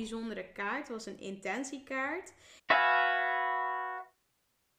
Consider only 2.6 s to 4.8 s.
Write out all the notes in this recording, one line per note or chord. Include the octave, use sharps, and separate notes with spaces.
F#4 B4 E5 F5 G#5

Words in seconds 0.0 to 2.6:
bijzondere kaart. Het was een intentiekaart.